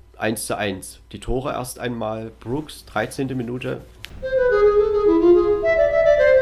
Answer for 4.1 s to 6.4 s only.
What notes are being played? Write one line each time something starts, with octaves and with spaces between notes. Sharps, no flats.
C5
B4
G#4
G#4
A4
G#4
E4
F4
G#4
E5
D5
E5
D5
C5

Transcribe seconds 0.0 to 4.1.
1 zu 1. Die Tore erst einmal Brooks, 13. Minute,